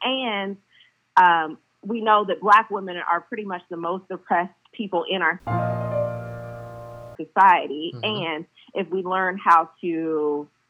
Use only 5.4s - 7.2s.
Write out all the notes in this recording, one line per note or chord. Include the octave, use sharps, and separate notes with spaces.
A#2 F3 F5
D#5
D#5
D#5
D5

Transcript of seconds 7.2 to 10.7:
society. Mm-hmm. And if we learn how to